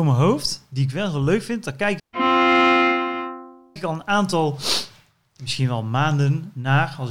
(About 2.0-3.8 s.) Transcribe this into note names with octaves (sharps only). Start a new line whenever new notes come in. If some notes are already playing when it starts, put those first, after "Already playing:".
C4 F4